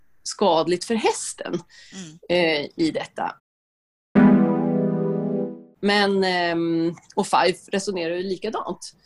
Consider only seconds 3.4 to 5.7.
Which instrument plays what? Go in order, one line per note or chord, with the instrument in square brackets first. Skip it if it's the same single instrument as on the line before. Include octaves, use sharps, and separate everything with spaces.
[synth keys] E3 G3 G#3 B3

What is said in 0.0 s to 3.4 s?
skadligt för hästen mm. eh, i detta.